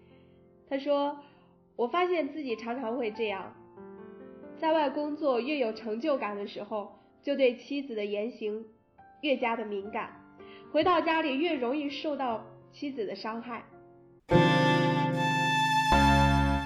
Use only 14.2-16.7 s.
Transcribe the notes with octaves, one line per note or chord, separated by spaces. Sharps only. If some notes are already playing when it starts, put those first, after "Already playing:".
C3 D#3 F3 F#3 D4
A5
C#2 C#3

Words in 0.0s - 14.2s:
他说。我发现自己常常会这样，在外工作越有成就感的时候，就对妻子的言行越加的敏感，回到家里越容易受到妻子的伤害。